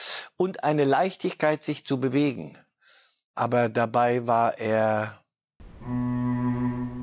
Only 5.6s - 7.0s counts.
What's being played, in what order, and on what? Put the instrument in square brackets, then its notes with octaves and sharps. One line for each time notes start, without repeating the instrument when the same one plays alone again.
[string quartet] B2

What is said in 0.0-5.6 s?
Und eine Leichtigkeit, sich zu bewegen. Aber dabei war er